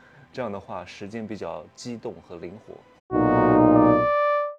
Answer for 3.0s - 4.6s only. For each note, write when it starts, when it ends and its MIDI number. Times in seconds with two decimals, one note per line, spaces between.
3.12 4.02 35
3.12 4.02 46
3.12 4.02 63
3.12 3.56 66
3.76 4.52 74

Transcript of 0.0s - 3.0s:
这样的话，时间比较机动和灵活，